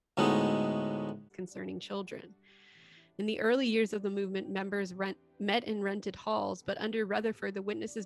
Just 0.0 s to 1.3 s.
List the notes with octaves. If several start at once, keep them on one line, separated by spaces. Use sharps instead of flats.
D2 A2 G#3 B3 D#4